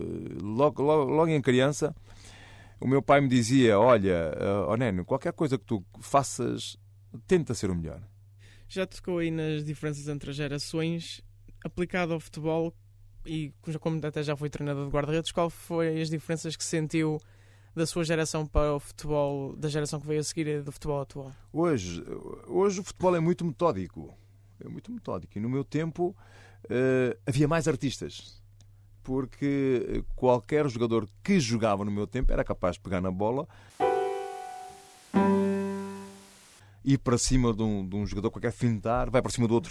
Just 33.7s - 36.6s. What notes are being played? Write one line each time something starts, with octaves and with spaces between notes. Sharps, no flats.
F#4 G4 A4 B4
G2 G3